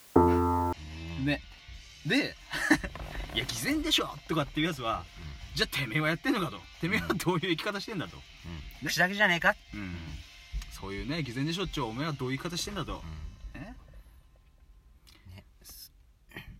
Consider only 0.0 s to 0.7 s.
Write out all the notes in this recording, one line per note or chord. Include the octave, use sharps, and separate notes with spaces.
F2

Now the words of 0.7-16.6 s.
うん。ね。でいや偽善でしょとかっていうやつはじゃあてめえはやってんのかと。てめえはどういう生き方してんだと、うん。口だけじゃねえかうん。そういうね偽善でしょっちゅうお前はどういう生き方してんだと、ねね